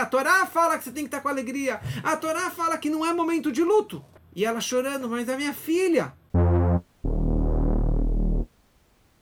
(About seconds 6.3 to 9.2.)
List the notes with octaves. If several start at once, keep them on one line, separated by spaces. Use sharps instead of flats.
F2
D#1